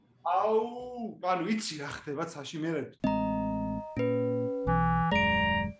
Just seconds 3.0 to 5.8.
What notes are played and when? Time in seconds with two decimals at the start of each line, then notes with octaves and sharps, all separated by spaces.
3.04 A1 G#3 C4 D#5 A#5
3.97 A#2 C#4 B4
4.67 B1 E3
5.12 D#1 F#2 G#3 D5 A#5 D7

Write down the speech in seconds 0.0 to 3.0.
აუ ანუ იცი რა ხდება ცაში მე